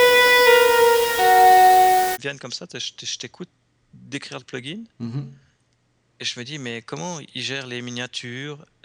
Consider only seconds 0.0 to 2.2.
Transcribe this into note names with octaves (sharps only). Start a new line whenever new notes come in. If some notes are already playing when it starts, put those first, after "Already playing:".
Already playing: B4
A#4
F#4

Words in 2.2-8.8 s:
viennent comme ça. Je t'écoute décrire le plugin Mhm. et je me dis, mais comment il gère les miniatures